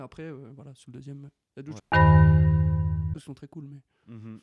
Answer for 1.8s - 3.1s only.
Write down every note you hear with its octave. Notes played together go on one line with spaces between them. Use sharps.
E2 G2 D#3 C5 B5 A#6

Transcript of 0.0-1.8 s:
Et après, euh, voilà, sur le deuxième, il y a d'autres Ouais.